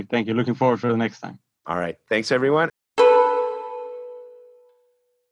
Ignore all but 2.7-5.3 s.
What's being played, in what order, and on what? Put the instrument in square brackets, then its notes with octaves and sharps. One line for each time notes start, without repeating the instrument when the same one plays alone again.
[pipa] A4 B4